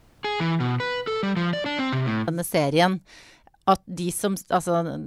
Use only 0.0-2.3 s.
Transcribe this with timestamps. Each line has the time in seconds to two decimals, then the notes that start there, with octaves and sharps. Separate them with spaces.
0.24 G#4
0.40 E3
0.60 B2
0.80 B4
1.07 A4
1.23 G3
1.36 F3
1.53 D5
1.66 D4
1.79 C4
1.93 C3
2.06 A2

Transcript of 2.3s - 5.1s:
denne serien, at de som Altså,